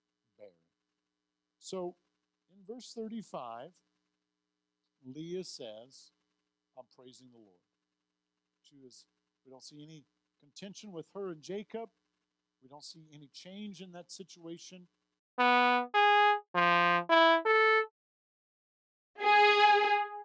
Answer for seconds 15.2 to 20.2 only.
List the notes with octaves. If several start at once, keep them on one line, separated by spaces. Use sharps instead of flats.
B3
G#4
F3
E4
A4
G#4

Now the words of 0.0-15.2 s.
bearing. So in verse 35, Leah says, I'm praising the Lord. She is, we don't see any contention with her and Jacob. We don't see any change in that situation.